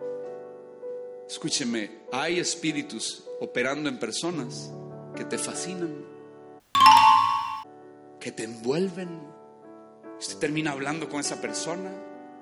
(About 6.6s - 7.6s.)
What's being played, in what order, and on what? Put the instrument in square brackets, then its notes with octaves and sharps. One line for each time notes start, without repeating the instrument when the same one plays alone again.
[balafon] C#6
C6
A5
A#5
C#6